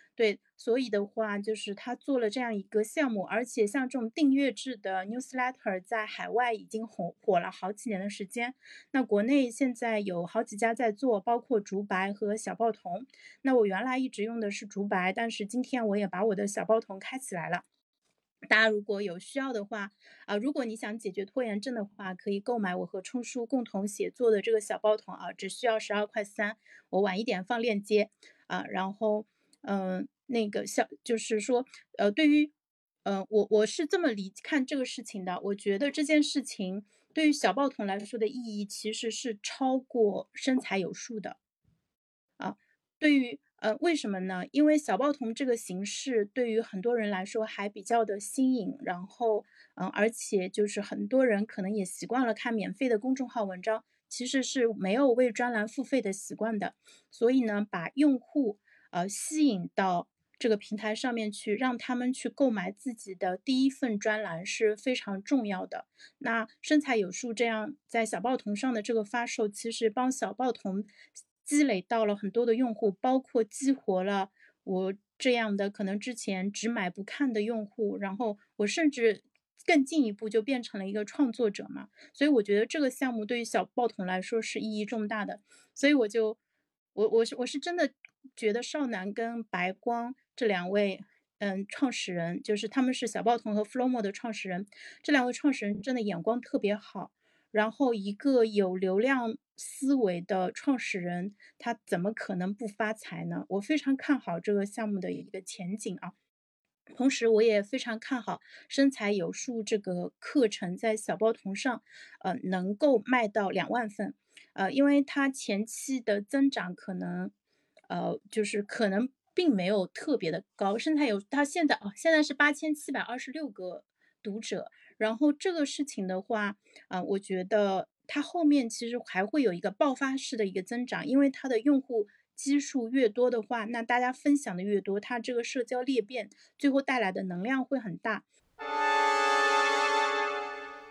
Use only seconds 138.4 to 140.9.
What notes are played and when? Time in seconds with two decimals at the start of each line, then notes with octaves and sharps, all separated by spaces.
138.61 C#4 D4 G#4 A4 F#5 A5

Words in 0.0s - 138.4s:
对，所以的话，就是他做了这样一个项目，而且像这种订阅制的 newsletter 在海外已经红火了好几年的时间。那国内现在有好几家在做，包括竹白和小报童。那我原来一直用的是竹白，但是今天我也把我的小报童开起来了。大家如果有需要的话，啊，如果你想解决拖延症的话，可以购买我和冲叔共同写作的这个小报童啊，只需要十二块三。我晚一点放链接啊，然后。嗯，那个小就是说，呃，对于，呃，我我是这么理看这个事情的。我觉得这件事情对于小报童来说的意义其实是超过身材有数的。啊，对于，呃，为什么呢？因为小报童这个形式对于很多人来说还比较的新颖，然后，嗯，而且就是很多人可能也习惯了看免费的公众号文章，其实是没有为专栏付费的习惯的。所以呢，把用户。呃，吸引到这个平台上面去，让他们去购买自己的第一份专栏是非常重要的。那身材有数这样在小报童上的这个发售，其实帮小报童积累到了很多的用户，包括激活了我这样的可能之前只买不看的用户。然后我甚至更进一步就变成了一个创作者嘛。所以我觉得这个项目对于小报童来说是意义重大的。所以我就我我是我是真的觉得少南跟白光这两位 嗯创始人，就是他们是小报童和 Flomo 的创始人，这两位创始人真的眼光特别好。然后一个有流量思维的创始人，他怎么可能不发财呢？我非常看好这个项目的一个前景啊。同时，我也非常看好身材有数这个课程在小包童上，呃，能够卖到两万份，呃，因为它前期的增长可能，呃，就是可能并没有特别的高。身材有他现在啊，现在是八千七百二十六个读者。然后这个事情的话，啊，我觉得它后面其实还会有一个爆发式的一个增长，因为它的用户基数越多的话，那大家分享的越多，它这个社交裂变最后带来的能量会很大。